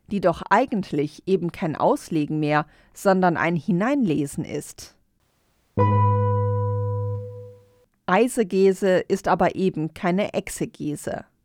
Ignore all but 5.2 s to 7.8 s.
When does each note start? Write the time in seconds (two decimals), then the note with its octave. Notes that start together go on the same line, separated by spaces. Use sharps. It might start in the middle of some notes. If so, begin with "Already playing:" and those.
5.77 G#2 B4 B5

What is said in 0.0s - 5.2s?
die doch eigentlich eben kein Auslegen mehr, sondern ein Hineinlesen ist.